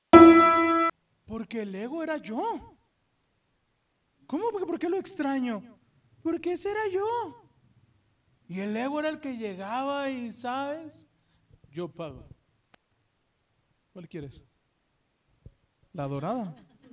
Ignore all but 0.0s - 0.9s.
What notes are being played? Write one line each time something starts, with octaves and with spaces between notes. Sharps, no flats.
E4